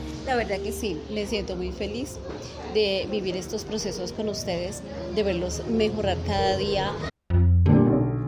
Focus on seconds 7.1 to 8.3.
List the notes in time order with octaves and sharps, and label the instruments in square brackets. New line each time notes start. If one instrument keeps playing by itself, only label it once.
[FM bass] F2
[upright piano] A#2 G3 [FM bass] D3
[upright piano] B1